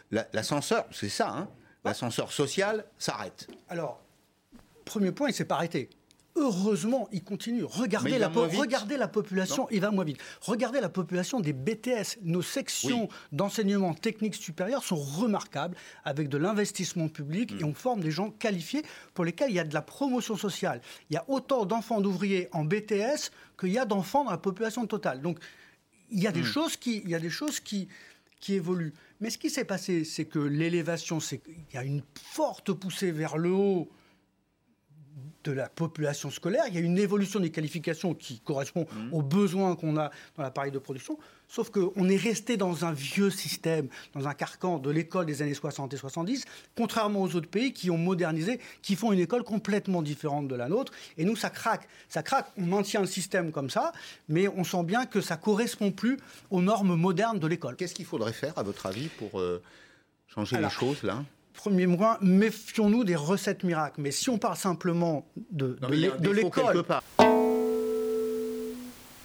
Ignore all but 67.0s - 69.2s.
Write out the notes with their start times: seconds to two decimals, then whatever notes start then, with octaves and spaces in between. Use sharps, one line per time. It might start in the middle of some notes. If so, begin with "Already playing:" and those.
67.19 A3 B3 D#4 A4